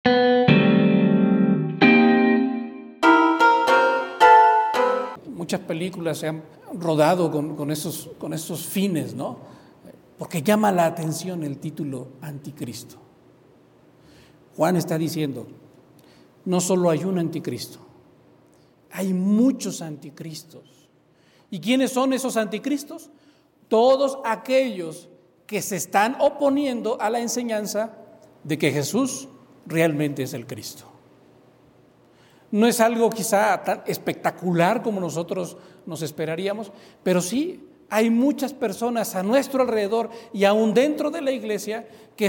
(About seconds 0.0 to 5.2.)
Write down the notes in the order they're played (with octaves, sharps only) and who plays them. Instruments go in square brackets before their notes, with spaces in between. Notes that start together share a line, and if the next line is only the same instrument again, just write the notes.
[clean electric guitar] B3
D#3 F#3 G3 A3 C4
A#3 C4 D#4 G4
[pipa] D#4 E4 G4 A#4
C4 A#4
C#3 C4 F#4 A#4
A4 B4 F5 A5
G#3 B3 C4